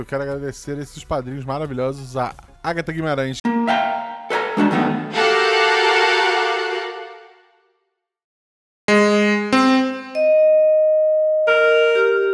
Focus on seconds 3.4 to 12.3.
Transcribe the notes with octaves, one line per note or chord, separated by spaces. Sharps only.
A#3
E5 F5 G5 A5 A#5
A4 B4 C#5 G#5 A#5
G#3 D4 F#4 A5
F#2 D#3 A3 B3
F#4 G4 A4 A#4 F5 F#5
G#3
C4
D#5
A#4
G4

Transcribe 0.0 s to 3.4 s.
quero agradecer esses padrinhos maravilhosos. A Agatha Guimarães,